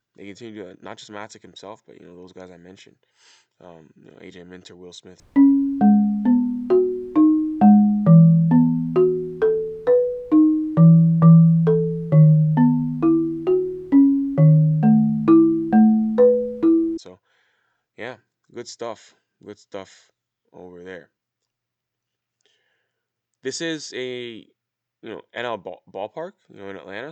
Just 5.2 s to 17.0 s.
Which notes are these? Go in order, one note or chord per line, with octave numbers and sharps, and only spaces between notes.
C#4
G#3
B3
F#4
D#4
G#3
E3
B3
F#4
A4
B4
D#4
E3
E3
A4
D#3
B3
E4
F#4
C#4
D#3
A3
E4
A3
B4
E4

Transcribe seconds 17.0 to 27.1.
So, yeah, good stuff. Good stuff over there. This is a you know NL ball, ballpark, you know in Atlanta.